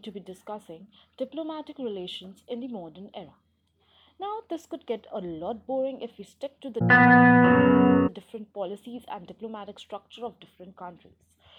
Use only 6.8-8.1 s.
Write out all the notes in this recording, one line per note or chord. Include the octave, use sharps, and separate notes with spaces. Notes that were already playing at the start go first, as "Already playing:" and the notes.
Already playing: A#2 F3
B3
F#2 C#3 F#3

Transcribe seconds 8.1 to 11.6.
different policies and diplomatic structure of different countries.